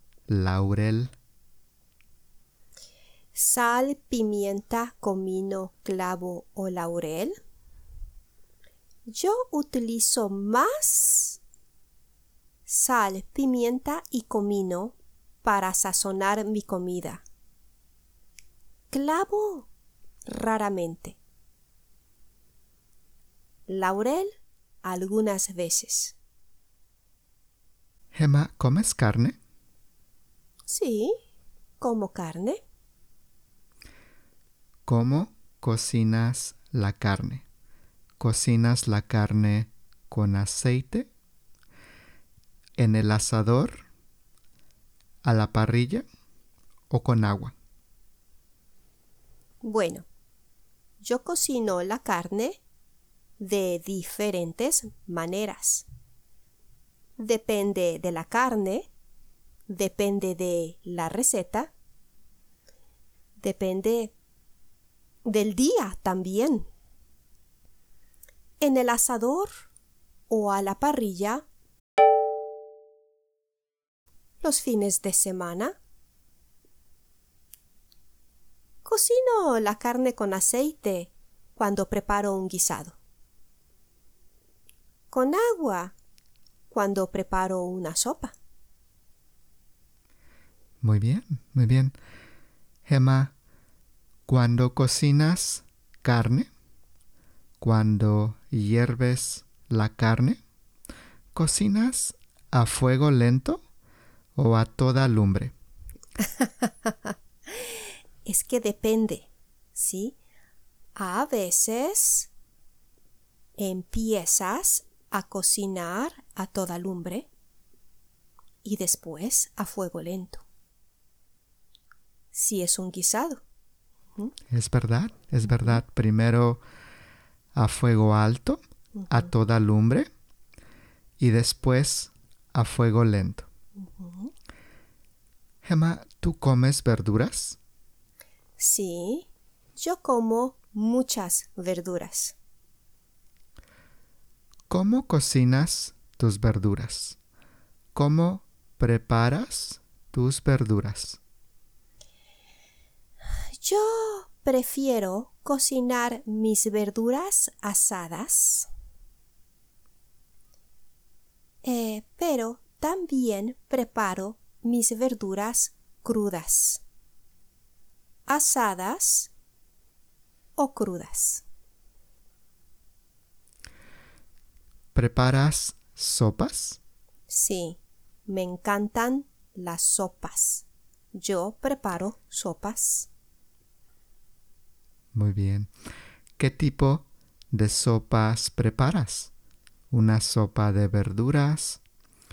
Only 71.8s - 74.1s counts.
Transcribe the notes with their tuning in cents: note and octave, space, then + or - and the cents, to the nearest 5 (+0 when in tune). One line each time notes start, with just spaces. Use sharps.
A4 +0 D5 +10 G5 +0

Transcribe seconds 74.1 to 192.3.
los fines de semana. Cocino la carne con aceite cuando preparo un guisado. Con agua cuando preparo una sopa. Muy bien, muy bien. Gemma, cuando cocinas carne, cuando hierves la carne, ¿cocinas a fuego lento o a toda lumbre? es que depende, ¿sí? A veces empiezas a cocinar a toda lumbre y después a fuego lento. Si es un guisado. Es verdad, es verdad. Primero a fuego alto, a toda lumbre, y después a fuego lento. Gemma, ¿tú comes verduras? Sí, yo como muchas verduras. ¿Cómo cocinas tus verduras? ¿Cómo preparas tus verduras? Yo prefiero cocinar mis verduras asadas, eh, pero también preparo mis verduras crudas, asadas o crudas. ¿Preparas sopas? Sí, me encantan las sopas. Yo preparo sopas. Muy bien. ¿Qué tipo de sopas preparas? ¿Una sopa de verduras?